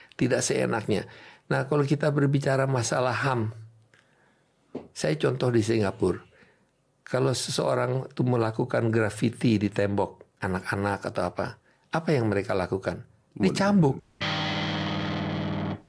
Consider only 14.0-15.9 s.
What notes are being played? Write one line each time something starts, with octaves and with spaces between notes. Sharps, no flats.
G2 D#3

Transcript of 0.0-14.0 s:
tidak seenaknya. Nah, kalau kita berbicara masalah HAM, saya contoh di Singapura. Kalau seseorang itu melakukan grafiti di tembok anak-anak atau apa, apa yang mereka lakukan? Dicambuk.